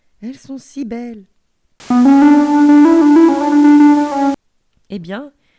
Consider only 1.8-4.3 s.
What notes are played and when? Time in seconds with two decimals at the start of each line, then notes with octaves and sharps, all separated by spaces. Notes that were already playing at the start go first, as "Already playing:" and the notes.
1.90 B3
2.05 C#4
2.22 D4
2.69 D4
2.85 E4
3.01 D4
3.16 E4
3.29 C#4
3.41 D4
3.52 D4
3.64 D4
3.80 D4
3.97 D4
4.12 C#4